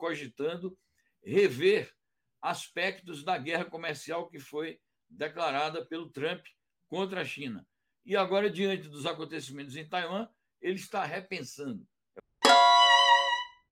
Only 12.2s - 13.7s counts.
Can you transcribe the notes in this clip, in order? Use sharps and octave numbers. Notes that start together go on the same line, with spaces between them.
C#5 F5 B5